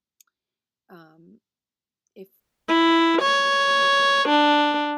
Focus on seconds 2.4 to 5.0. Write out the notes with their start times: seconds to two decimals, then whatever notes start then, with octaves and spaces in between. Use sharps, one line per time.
2.68 E4
3.22 C#5
4.28 D4